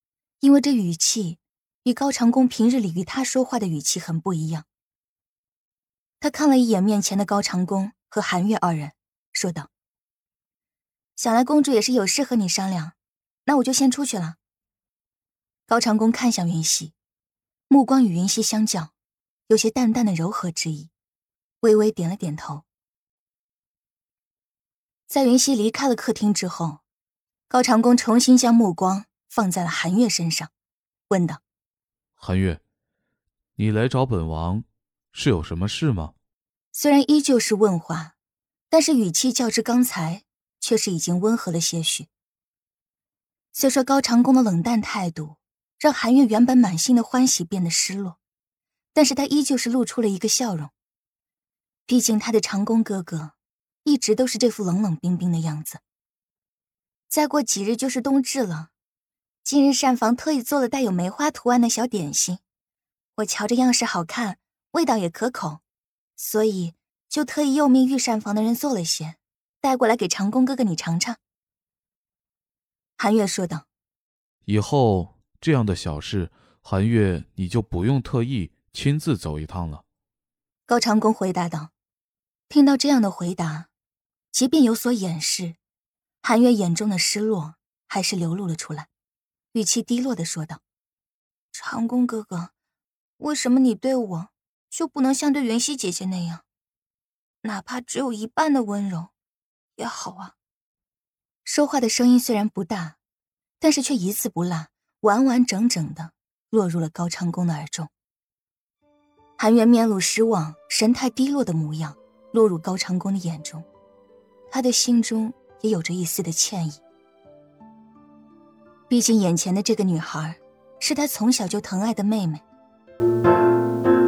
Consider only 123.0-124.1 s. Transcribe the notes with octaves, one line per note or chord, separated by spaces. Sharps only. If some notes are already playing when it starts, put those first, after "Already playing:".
Already playing: A#2 A3
A#2 A3 C4 F4
A#2 A3 C4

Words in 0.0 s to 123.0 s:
因为这语气与高长恭平日里与他说话的语气很不一样。他看了一眼面前的高长恭和韩月二人，说道：“想来公主也是有事和你商量，那我就先出去了。”高长恭看向云溪，目光与云溪相较，有些淡淡的柔和之意，微微点了点头。在云溪离开了客厅之后，高长恭重新将目光放在了韩月身上，问道：“韩月，你来找本王？”是有什么事吗？虽然依旧是问话，但是语气较之刚才，却是已经温和了些许。虽说高长恭的冷淡态度让韩月原本满心的欢喜变得失落，但是他依旧是露出了一个笑容。毕竟他的长恭哥哥一直都是这副冷冷冰冰的样子。再过几日就是冬至了，今日膳房特意做了带有梅花图案的小点心，我瞧着样式好看。味道也可口，所以就特意又命御膳房的人做了些，带过来给长工哥哥你尝尝。”韩月说道。“以后这样的小事，韩月你就不用特意亲自走一趟了。”高长恭回答道。听到这样的回答，即便有所掩饰，韩月眼中的失落还是流露了出来，语气低落的说道：“长工哥哥，为什么你对我？”就不能像对云溪姐姐那样，哪怕只有一半的温柔，也好啊。说话的声音虽然不大，但是却一字不落、完完整整的落入了高长恭的耳中。韩月面露失望、神态低落的模样落入高长恭的眼中，他的心中也有着一丝的歉意。毕竟眼前的这个女孩，是他从小就疼爱的妹妹。